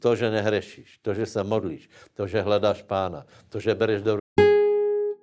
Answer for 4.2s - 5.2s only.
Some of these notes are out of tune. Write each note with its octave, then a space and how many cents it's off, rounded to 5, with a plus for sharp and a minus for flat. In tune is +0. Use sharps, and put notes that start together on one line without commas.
G#4 -5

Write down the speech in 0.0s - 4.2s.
To, že nehrešíš, to, že se modlíš, to, že hledáš pána, to, že bereš do